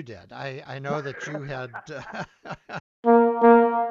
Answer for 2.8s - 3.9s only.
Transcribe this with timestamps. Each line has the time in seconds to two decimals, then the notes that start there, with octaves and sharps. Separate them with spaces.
3.06 A#3
3.42 A#3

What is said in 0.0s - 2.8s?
did. I, I know that you had. Uh,